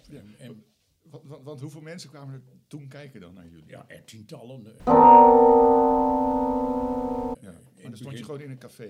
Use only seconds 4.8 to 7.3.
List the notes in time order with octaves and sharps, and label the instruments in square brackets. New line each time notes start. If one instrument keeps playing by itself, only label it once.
[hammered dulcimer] B3 C4 D4 A#4